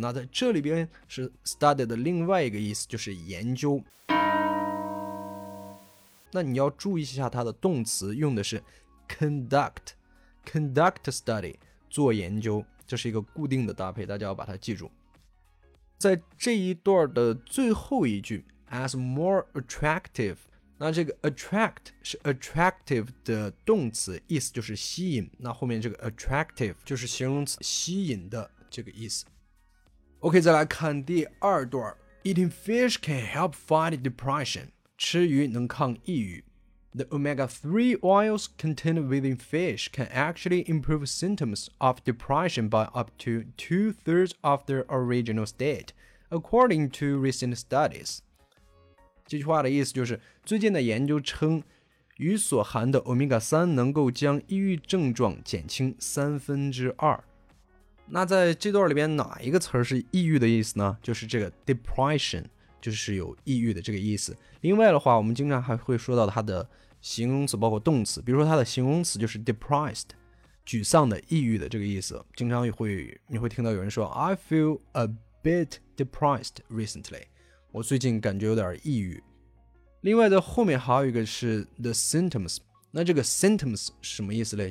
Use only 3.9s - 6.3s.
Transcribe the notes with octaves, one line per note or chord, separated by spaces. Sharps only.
G2 D#4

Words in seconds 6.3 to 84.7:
那你要注意一下它的动词用的是 conduct，conduct study 做研究，这是一个固定的搭配，大家要把它记住。在这一段的最后一句，as more attractive，那这个 attract 是 attractive 的动词，意思就是吸引。那后面这个 attractive 就是形容词，吸引的这个意思。OK，再来看第二段。Eating fish can help fight depression. 吃鱼能抗抑郁。The omega-3 oils contained within fish can actually improve symptoms of depression by up to two-thirds of their original state, according to recent studies. 这句话的意思就是，最近的研究称，鱼所含的欧米伽三能够将抑郁症状减轻三分之二。那在这段里边哪一个词儿是抑郁的意思呢？就是这个 depression，就是有抑郁的这个意思。另外的话，我们经常还会说到它的形容词，包括动词。比如说它的形容词就是 depressed，沮丧的、抑郁的这个意思。经常会你会听到有人说 I feel a bit depressed recently，我最近感觉有点抑郁。另外的后面还有一个是 the symptoms，那这个 symptoms 是什么意思嘞？